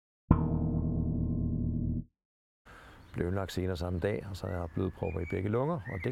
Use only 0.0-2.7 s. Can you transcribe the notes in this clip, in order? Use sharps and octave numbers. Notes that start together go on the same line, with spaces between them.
D#1 E2 D#3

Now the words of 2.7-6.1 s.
Blev indlagt senere samme dag, og så har jeg blodpropper i begge lunger, og det